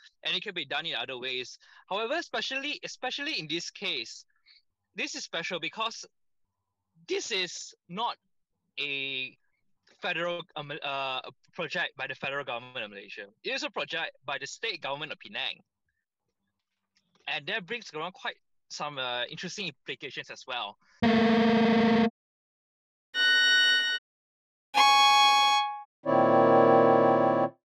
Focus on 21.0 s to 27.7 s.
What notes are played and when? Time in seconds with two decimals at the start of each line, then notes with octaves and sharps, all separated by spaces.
21.03 A3 A#3
23.16 F#6 A#6
24.74 G#5 C#6
26.06 A#2 D#3 C4 E4 C#5 D5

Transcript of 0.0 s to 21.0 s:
and it can be done in other ways however especially especially in this case this is special because this is not a federal um, uh, project by the federal government of Malaysia. It is a project by the state government of Penang. And that brings around quite some uh, interesting implications as well.